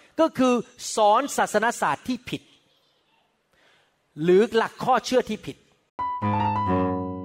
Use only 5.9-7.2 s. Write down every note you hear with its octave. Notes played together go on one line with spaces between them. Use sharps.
B5
G#2 B5
A5
A#5
A5
B5
F#2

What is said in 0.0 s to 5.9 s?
ก็คือสอนศาสนศาสตร์ที่ผิดหรือหลักข้อเชื่อที่ผิด